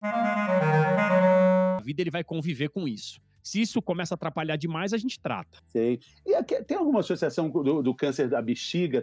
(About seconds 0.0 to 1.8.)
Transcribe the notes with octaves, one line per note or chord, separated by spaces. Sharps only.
G#3
A#3
G#3
G#3
F#3
D#3
D#3
F#3
G#3
F#3
F#3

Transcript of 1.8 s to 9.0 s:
vida ele vai conviver com isso. Se isso começa a atrapalhar demais, a gente trata. Sim. E aqui, tem alguma associação do, do, câncer da bexiga